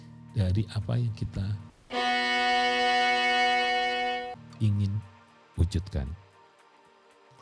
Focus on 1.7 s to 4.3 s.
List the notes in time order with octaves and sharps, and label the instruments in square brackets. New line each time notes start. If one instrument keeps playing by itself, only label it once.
[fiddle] B3 F#4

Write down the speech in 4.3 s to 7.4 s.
ingin wujudkan.